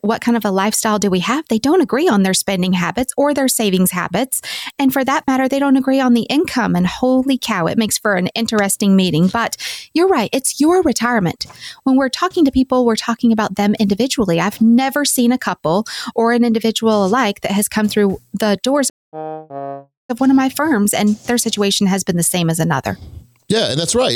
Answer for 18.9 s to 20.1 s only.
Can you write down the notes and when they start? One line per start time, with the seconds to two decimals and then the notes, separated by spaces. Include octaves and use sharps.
19.13 D#3
19.50 C#3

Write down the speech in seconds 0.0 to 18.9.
What kind of a lifestyle do we have? They don't agree on their spending habits or their savings habits. And for that matter, they don't agree on the income. And holy cow, it makes for an interesting meeting. But you're right. It's your retirement. When we're talking to people, we're talking about them individually. I've never seen a couple or an individual alike that has come through the doors